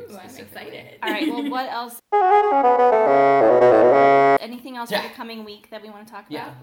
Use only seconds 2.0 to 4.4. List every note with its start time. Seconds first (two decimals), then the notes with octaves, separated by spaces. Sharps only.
2.13 G#4
2.21 F#4
2.31 G#4
2.43 G#4
2.52 C#4
2.64 B3
2.78 B3
2.92 A3
3.07 C#3
3.42 A2
3.50 B2
3.61 B2
3.71 A2
3.83 B2
3.93 C#3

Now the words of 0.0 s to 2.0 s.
Ooh, I'm excited. All right, well, what else?